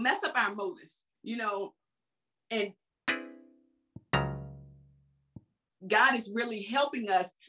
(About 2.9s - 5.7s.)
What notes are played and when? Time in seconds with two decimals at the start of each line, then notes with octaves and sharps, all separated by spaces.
3.08 C4 D4 E4 G#4 B4
4.13 C#2 C#3 F3 F#3 A#5